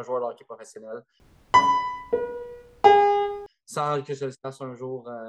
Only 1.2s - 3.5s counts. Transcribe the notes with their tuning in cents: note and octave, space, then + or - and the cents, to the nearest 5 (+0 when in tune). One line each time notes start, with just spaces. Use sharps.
B5 +10
B4 -40
G#4 -35